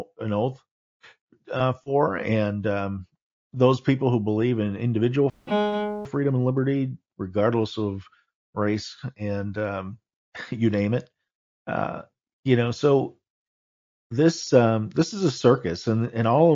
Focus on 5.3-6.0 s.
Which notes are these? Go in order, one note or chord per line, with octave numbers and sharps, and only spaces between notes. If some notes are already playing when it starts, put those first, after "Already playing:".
G#3